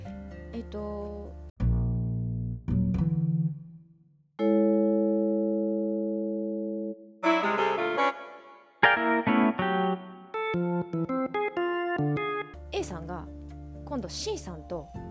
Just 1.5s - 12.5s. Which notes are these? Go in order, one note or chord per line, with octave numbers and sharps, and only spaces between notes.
A#1
D#1 F#3
D3 E3
G#3 E4 A4 C#5
F#3 D4 E4
C3 G3 G#3
C3 G3 C4 G#4 A4
A#2 D3 A3 F4
C#4 D4 B4 C#5
G#4 A#4 D5 F5 G5
A#3 E4 A#4
A3 B3 C#4 E4
F#3 G4
A4
F3
E3
C4
G#4
F4
D3
G#4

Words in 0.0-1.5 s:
えっ、ー、と